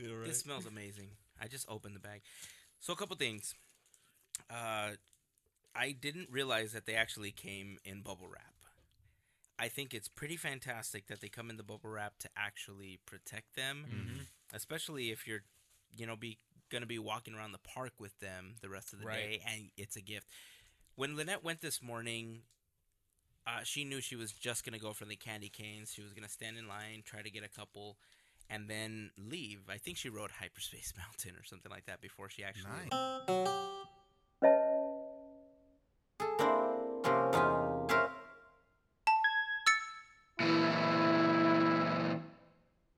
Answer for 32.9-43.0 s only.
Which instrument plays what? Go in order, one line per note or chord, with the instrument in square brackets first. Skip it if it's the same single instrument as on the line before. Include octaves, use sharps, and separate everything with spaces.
[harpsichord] C4
F#3
G4
[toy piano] C#4 B4 C#5 D#5 E5 A5
[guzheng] G#4 A4
A#3 C4 D4 E4 C5
C3 F3 A#3 C4 C#4
E2 D#4 F4 G4 G#5
A#4 C5 C#5 E5 F5 G#5
[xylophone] A5
[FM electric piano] G#6
[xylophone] E6 A6 C#7
[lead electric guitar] A#2 E3 [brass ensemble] E4